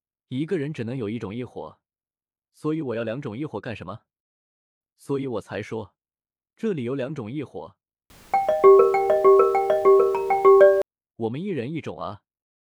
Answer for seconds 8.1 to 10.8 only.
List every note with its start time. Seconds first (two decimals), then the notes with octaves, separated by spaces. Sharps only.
8.34 G5
8.49 D#5
8.64 G4
8.79 A#4
8.94 G5
9.10 D#5
9.24 G4
9.39 A#4
9.55 G5
9.70 D#5
9.85 G4
10.00 A#4
10.15 A#5
10.30 G5
10.45 G4
10.61 D5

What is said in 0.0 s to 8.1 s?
一个人只能有一种异火，所以我要两种异火干什么？所以我才说，这里有两种异火，